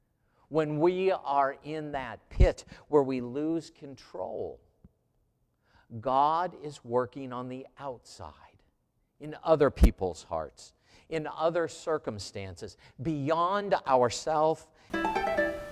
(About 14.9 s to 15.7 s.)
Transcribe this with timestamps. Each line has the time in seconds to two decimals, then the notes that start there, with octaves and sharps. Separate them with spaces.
14.93 E4 D5
15.04 A5
15.15 A4 G5
15.27 E5
15.37 E4 D5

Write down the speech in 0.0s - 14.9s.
When we are in that pit where we lose control, God is working on the outside, in other people's hearts, in other circumstances, beyond ourself,